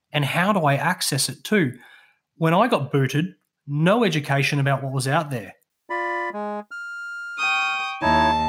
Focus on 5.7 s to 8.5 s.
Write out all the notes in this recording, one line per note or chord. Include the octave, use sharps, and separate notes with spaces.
F4 D5 B5
G#3
F6
G5 C#6 D#6
D#2 D#4 E4 C#5 A5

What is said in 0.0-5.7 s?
And how do I access it too? When I got booted, no education about what was out there.